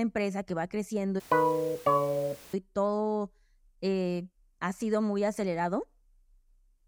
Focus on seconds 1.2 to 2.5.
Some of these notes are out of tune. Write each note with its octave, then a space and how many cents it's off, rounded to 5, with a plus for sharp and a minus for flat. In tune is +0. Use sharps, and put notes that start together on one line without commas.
D#3 +0 B4 -5
D3 -25 C#5 +35 A#5 +0